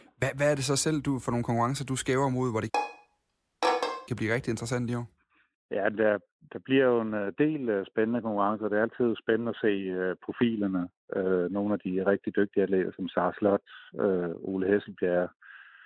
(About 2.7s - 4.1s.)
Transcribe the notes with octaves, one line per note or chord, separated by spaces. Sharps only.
G#5
E3 F3 B3
C5